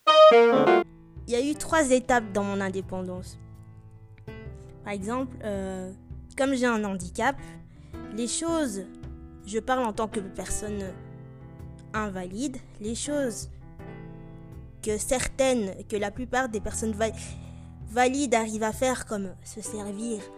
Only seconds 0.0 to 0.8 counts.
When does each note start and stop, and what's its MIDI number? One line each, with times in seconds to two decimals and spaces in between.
0.08 0.30 75
0.32 0.50 58
0.53 0.63 41
0.53 0.63 50
0.53 0.63 56
0.53 0.63 57
0.53 0.63 59
0.53 0.63 60
0.66 0.78 55
0.66 0.78 57
0.66 0.78 58
0.66 0.78 65
0.66 0.78 66